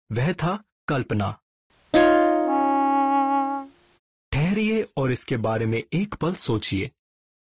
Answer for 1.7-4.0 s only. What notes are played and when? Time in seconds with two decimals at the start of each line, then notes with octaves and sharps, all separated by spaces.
1.94 D#4 F4 C#5
2.45 C#4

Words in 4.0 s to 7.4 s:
ठहरिए और इसके बारे में एक पल सोचिए।